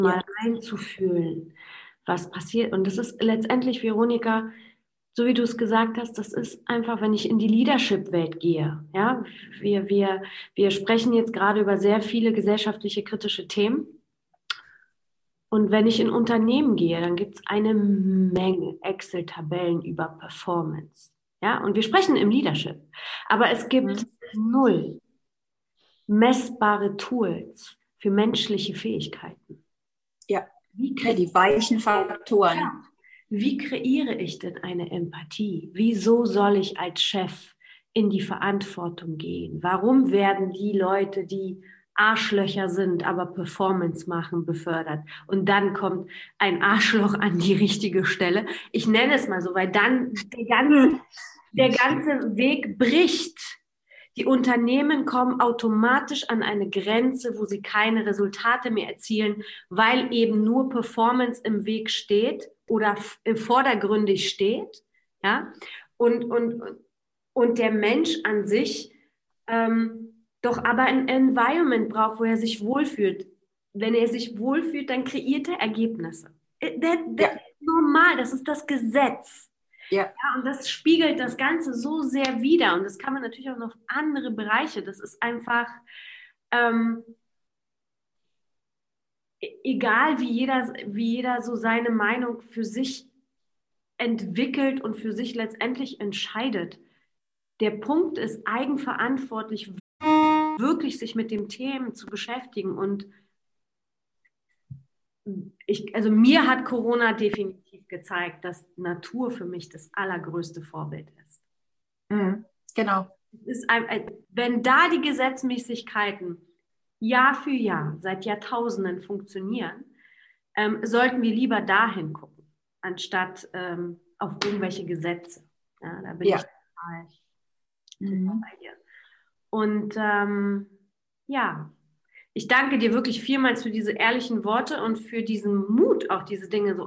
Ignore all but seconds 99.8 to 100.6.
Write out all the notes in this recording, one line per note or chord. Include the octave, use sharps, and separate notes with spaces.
D#4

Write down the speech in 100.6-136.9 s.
wirklich sich mit dem Themen zu beschäftigen. Und ich, also mir hat Corona definitiv gezeigt, dass Natur für mich das allergrößte Vorbild ist. Mhm, genau. Ein, wenn da die Gesetzmäßigkeiten Jahr für Jahr seit Jahrtausenden funktionieren, ähm, sollten wir lieber dahin gucken, anstatt ähm, auf irgendwelche Gesetze. Ja, da bin ja. ich total, mhm. bei dir. Und ähm, ja, ich danke dir wirklich vielmals für diese ehrlichen Worte und für diesen Mut, auch diese Dinge so